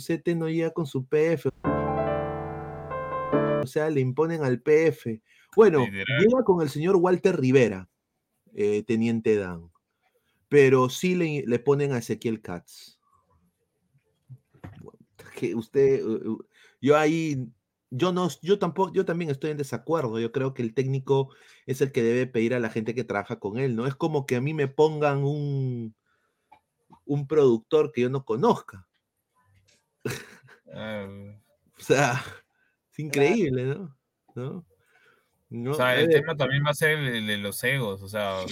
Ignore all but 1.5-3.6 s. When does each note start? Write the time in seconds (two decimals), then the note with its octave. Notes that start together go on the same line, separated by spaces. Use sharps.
1.64 E2 D3 A3 C5
1.88 G5
1.97 E5
2.07 D5
2.91 C5
3.12 C5
3.32 D3 A3 E4 D5
3.47 D5